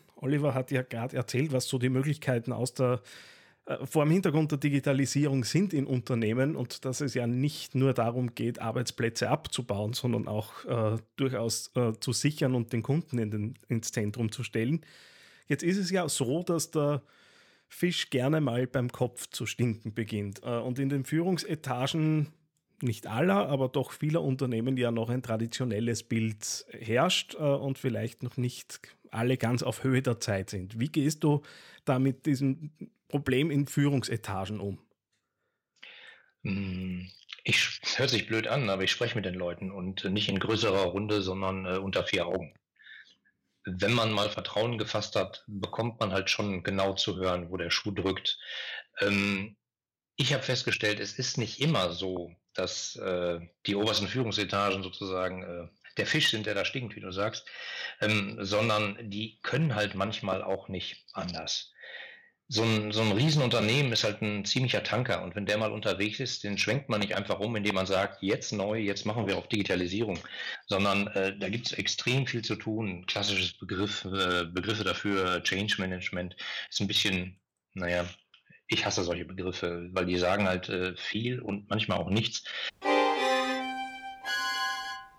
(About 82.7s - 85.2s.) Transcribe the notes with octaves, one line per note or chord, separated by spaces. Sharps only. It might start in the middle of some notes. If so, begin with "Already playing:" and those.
D4 G4 G#4 A#4 C5 D#5
C4 D#6 A6 B6
G5
G5 C6 F#6 G#6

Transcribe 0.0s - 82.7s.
Oliver hat ja gerade erzählt, was so die Möglichkeiten aus der äh, vor dem Hintergrund der Digitalisierung sind in Unternehmen und dass es ja nicht nur darum geht, Arbeitsplätze abzubauen, sondern auch äh, durchaus äh, zu sichern und den Kunden in den, ins Zentrum zu stellen. Jetzt ist es ja so, dass der Fisch gerne mal beim Kopf zu stinken beginnt. Äh, und in den Führungsetagen nicht aller, aber doch vieler Unternehmen ja noch ein traditionelles Bild herrscht äh, und vielleicht noch nicht alle ganz auf Höhe der Zeit sind. Wie gehst du da mit diesem Problem in Führungsetagen um? Hm, ich hört sich blöd an, aber ich spreche mit den Leuten und nicht in größerer Runde, sondern äh, unter vier Augen wenn man mal Vertrauen gefasst hat, bekommt man halt schon genau zu hören, wo der Schuh drückt. Ähm, ich habe festgestellt, es ist nicht immer so, dass äh, die obersten Führungsetagen sozusagen äh, der Fisch sind, der da stinkt, wie du sagst, ähm, sondern die können halt manchmal auch nicht anders so ein, so ein Riesenunternehmen ist halt ein ziemlicher Tanker und wenn der mal unterwegs ist, den schwenkt man nicht einfach um, indem man sagt, jetzt neu, jetzt machen wir auf Digitalisierung, sondern äh, da gibt es extrem viel zu tun. Klassisches Begriff, äh, Begriffe dafür, Change Management, ist ein bisschen, naja, ich hasse solche Begriffe, weil die sagen halt äh, viel und manchmal auch nichts.